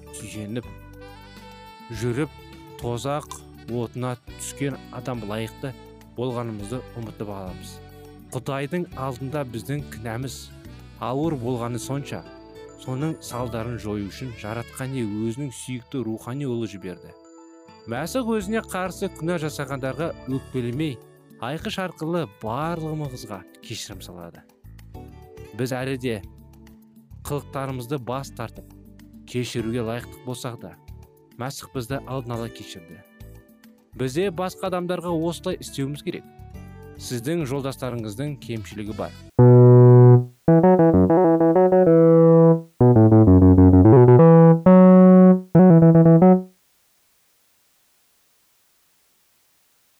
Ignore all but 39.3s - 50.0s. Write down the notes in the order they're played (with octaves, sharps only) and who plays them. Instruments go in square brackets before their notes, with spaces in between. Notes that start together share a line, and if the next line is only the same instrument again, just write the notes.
[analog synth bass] B2
E3
F#3
E3
F#2
E3
F#3
E3
E3
F#3
F#3
E3
B2
A2
A2
F#2
F#2
F#2
F#2
A2
C#3
B2
B2
E3
F#3
E3
F#3
E3
E3
E3
E3
F#3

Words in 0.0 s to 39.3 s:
сүйеніп жүріп тозақ отына түскен адам лайықты болғанымызды ұмытып аламыз құдайдың алдында біздің кінәміз ауыр болғаны сонша соның салдарын жою үшін жаратқан не өзінің сүйікті рухани ұлы жіберді мәсіх өзіне қарсы күнә жасағандарға өкпелемей айқыш арқылы барлығымызға кешірім салады біз әлі де қылықтарымызды бас тартып кешіруге лайықтық болсақ та мәсіх бізді алдын ала кешірді. Бізде басқа адамдарға осылай істеуіміз керек. Сіздің жолдастарыңыздың кемшілігі бар